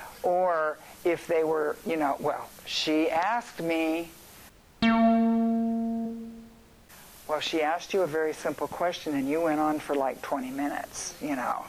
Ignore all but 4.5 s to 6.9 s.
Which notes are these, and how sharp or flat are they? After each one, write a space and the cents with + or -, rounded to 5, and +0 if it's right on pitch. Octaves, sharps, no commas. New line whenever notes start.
A#3 -35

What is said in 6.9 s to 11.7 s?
well, she asked you a very simple question and you went on for like 20 minutes, you know.